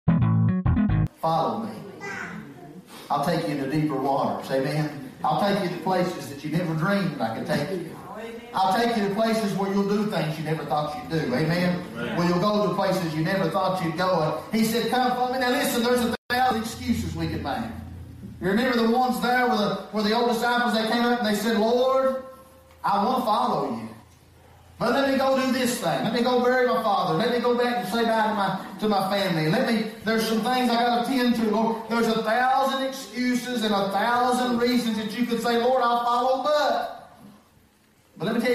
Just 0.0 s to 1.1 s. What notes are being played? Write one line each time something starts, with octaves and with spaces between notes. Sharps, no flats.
E3 G#3 B3
A2 E3
F#3
E1 E2 A#2
G#3 B3
G#1 B2 D#3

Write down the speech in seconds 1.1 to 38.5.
follow me? I'll take you into deeper waters. Amen? I'll take you to places that you never dreamed I could take you. I'll take you to places where you'll do things you never thought you'd do. Amen? Amen. Where you'll go to places you never thought you'd go. He said, Come follow me. Now listen, there's a thousand excuses we could make. You remember the ones there where the, where the old disciples, they came up and they said, Lord, I want to follow you. But let me go do this thing. Let me go bury my father. Let me go back and say bye to my to my family. Let me. There's some things I got to tend to, Lord. There's a thousand excuses and a thousand reasons that you could say, Lord, I'll follow, but. But let me tell